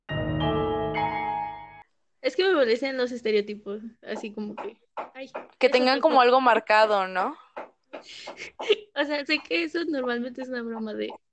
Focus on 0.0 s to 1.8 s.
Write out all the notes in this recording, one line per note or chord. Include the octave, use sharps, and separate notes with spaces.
D#1 G#1 D#5 A#6 F7
G#1 A3 E5 G#5 D6 G7
G#5 A#5 C7 C#7 F#7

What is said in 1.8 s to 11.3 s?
Es que me molestan los estereotipos, así como que... que tengan como algo marcado, ¿no? o sea, sé que eso normalmente es una broma de,